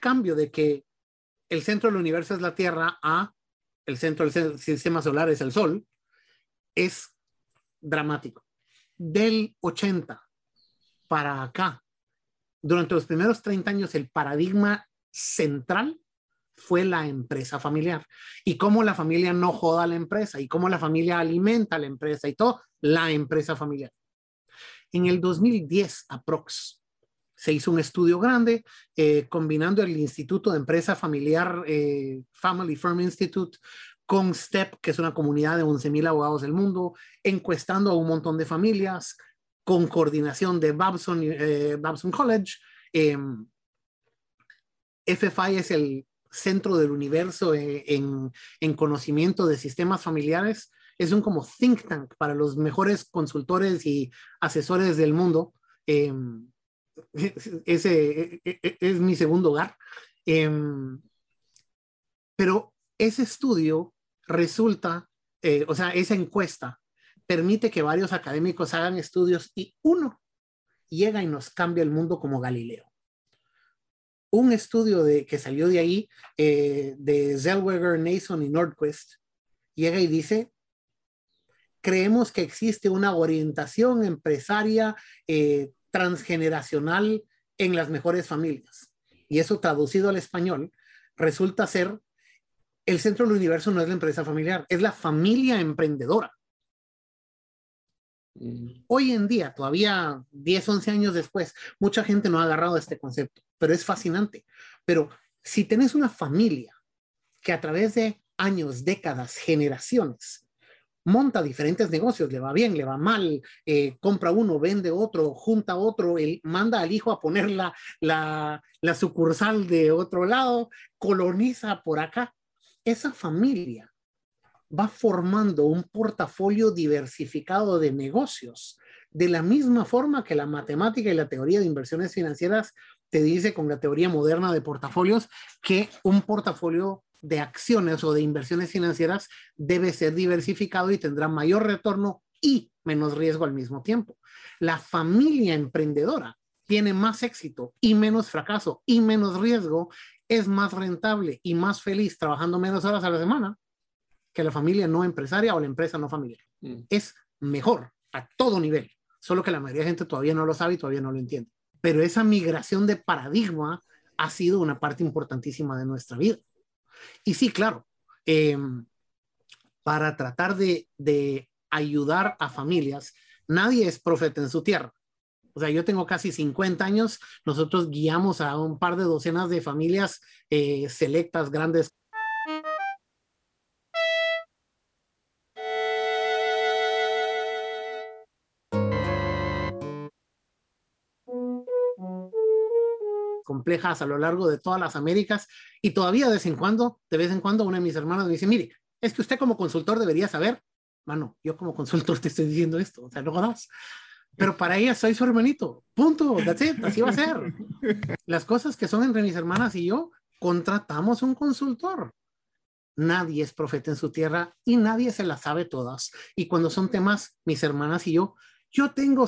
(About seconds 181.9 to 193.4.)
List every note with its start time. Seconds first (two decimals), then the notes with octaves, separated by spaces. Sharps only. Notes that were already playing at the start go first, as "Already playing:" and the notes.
182.15 A5
182.47 D#4
182.64 D#5
182.79 G5
183.95 E5
185.60 A4 E5 F#5
188.72 G#2 C#4 A#4 C#5
188.92 D2 C5 B5
189.04 G2 F4 C#5
189.81 D3
191.29 B3
191.68 B4
191.98 F#3
192.34 A4
192.70 A#4
193.01 G#4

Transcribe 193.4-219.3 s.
complejas a lo largo de todas las Américas y todavía de vez en cuando, de vez en cuando una de mis hermanas me dice, mire, es que usted como consultor debería saber, mano, yo como consultor te estoy diciendo esto, o sea, no jodas. Pero para ella soy su hermanito, punto, that's it, así va a ser. Las cosas que son entre mis hermanas y yo, contratamos un consultor Nadie es profeta en su tierra y nadie se las sabe todas. Y cuando son temas, mis hermanas y yo, yo tengo